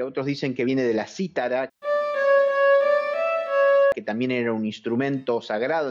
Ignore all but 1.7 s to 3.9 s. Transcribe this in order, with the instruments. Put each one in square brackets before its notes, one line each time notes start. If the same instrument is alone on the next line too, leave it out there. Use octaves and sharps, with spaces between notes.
[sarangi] D5
C#5
C#5
D5
E5
C#5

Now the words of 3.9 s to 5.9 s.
que también era un instrumento sagrado